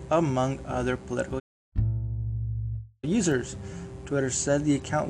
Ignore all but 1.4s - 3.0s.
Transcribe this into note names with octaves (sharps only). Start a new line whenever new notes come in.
B1 A2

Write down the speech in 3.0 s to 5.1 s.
users. Twitter said the account